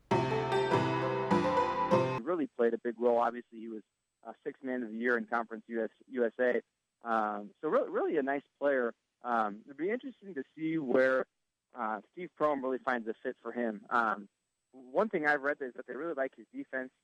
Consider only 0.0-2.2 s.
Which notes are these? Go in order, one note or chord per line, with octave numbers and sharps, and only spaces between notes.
D2 C3 F3
A4
G4
C2 C3 E3 B4
C5
F2 D3 F3 B4
C5
B4
C3 F3 C5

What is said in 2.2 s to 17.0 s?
really played a big role. Obviously, he was uh, sixth man of the year in Conference US, USA. Um, so really, really a nice player. Um, it'd be interesting to see where uh, Steve Prohm really finds a fit for him. Um, one thing I've read is that they really like his defense.